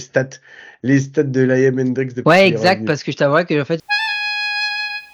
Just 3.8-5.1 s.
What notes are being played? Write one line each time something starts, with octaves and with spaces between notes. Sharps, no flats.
G#5
A5
G#5